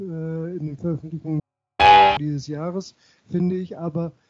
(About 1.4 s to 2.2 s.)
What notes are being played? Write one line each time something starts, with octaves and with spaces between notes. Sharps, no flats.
G2 G#5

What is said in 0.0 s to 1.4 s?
äh, in den Veröffentlichungen